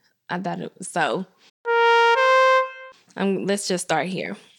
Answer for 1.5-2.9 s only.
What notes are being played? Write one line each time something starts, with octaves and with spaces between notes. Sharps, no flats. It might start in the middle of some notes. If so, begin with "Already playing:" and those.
A#4
C5